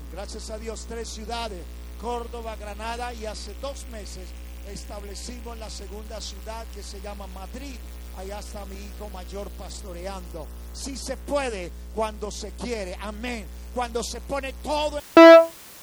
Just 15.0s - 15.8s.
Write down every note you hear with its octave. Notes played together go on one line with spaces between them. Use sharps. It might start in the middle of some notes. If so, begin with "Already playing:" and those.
E4